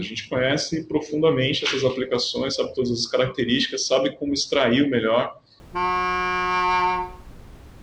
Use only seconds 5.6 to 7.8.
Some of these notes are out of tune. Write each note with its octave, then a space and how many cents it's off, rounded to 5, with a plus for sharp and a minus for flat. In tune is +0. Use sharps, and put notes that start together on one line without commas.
F#3 -35